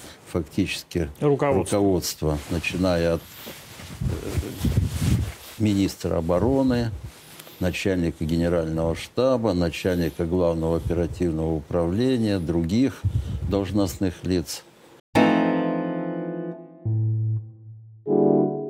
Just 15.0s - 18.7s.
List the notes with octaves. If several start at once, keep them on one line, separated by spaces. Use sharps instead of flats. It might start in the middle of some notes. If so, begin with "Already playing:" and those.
E3 F3 A3 C4 D4 D#4
A2
D3 G3 A#3 E4 F#4 G#4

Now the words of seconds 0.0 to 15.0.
фактически руководства, руководства начиная от э, министра обороны, начальника генерального штаба, начальника главного оперативного управления, других должностных лиц.